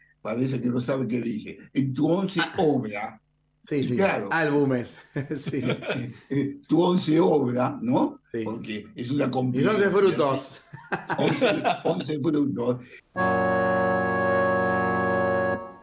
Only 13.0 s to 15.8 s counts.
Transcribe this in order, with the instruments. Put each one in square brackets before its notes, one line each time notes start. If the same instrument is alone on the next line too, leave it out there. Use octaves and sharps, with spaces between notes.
[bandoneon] F#2 A#2 F#3 C#5